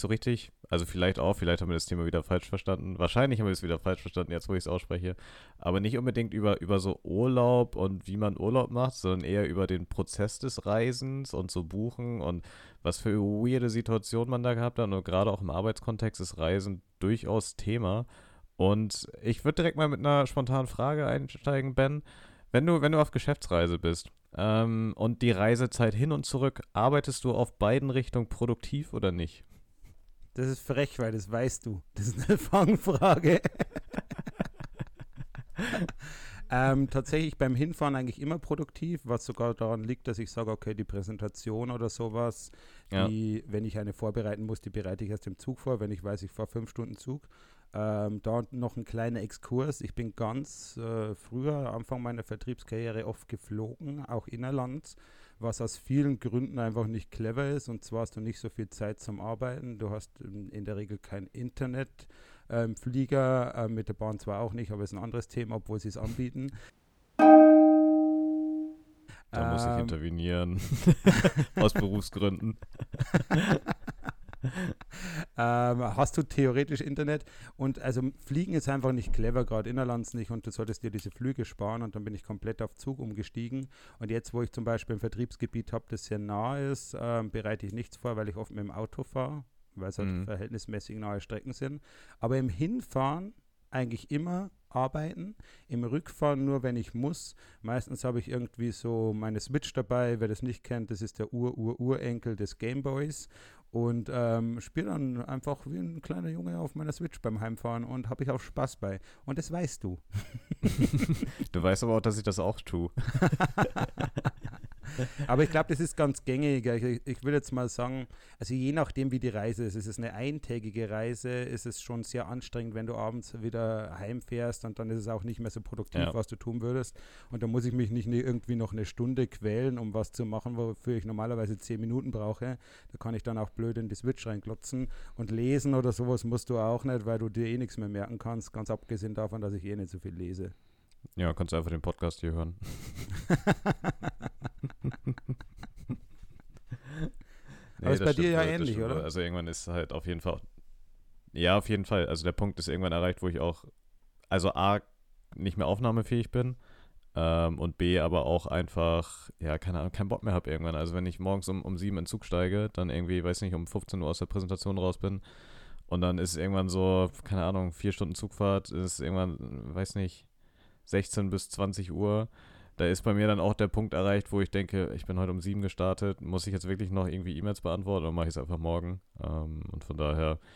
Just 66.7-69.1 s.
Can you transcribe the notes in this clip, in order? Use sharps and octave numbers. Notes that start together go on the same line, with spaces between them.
D#4 G5